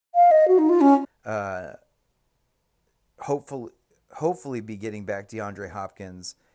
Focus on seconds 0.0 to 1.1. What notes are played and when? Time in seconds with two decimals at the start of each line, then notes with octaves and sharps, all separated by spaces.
0.15 F5
0.31 D#5
0.48 F#4
0.58 D#4
0.69 F4
0.81 C#4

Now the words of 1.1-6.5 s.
Uh, hopefully, hopefully, be getting back DeAndre Hopkins